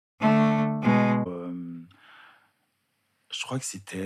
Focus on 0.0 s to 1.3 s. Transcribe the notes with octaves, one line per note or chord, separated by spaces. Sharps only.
D3 A3
B2 G#3